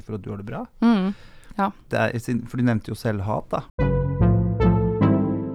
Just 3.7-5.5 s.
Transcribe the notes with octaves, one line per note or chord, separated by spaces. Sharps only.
G#1 F#2 C#3 B4
B1 A2 F3
B1 A2 F3 A4
G#2 D#3 G3 C4 E4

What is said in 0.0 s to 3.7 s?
for at du har det bra. mm, Det er, for du nevnte jo selvhat, da.